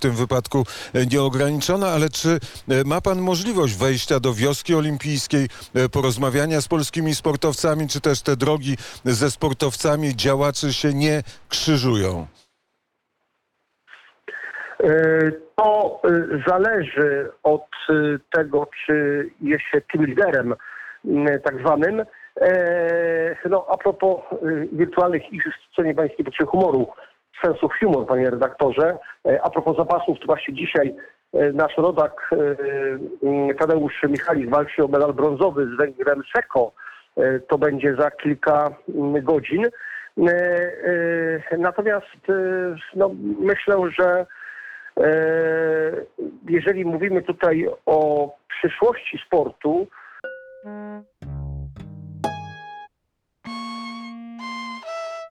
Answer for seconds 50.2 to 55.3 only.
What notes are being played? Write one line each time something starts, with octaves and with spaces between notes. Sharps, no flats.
C5
G#3
C#2
G2 D#3
G#5
A#3 C#6
C6
E5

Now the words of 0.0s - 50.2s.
tym wypadku nieograniczona. Ale czy ma pan możliwość wejścia do wioski olimpijskiej, porozmawiania z polskimi sportowcami, czy też te drogi ze sportowcami działaczy się nie krzyżują? E, To e, zależy od e, tego, czy jest się tym liderem tak zwanym. No, a propos wirtualnych igrzysk, co nie pańskie poczucie humoru, sensu humor, panie redaktorze. A propos zapasów, to właśnie dzisiaj nasz rodak Tadeusz Michalik walczy o medal brązowy z Węgrem Seko. To będzie za kilka godzin. Natomiast no, myślę, że jeżeli mówimy tutaj o przyszłości sportu,